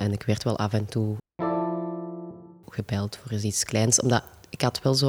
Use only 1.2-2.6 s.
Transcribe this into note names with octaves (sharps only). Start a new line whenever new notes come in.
F3 E4 A4 D5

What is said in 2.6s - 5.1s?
gebeld voor eens iets kleins. Omdat ik had wel zo